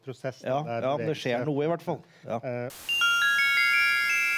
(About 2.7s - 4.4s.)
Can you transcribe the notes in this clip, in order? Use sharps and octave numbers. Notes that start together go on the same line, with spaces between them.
F7
F6
G#6
C#7
C7
D7
E7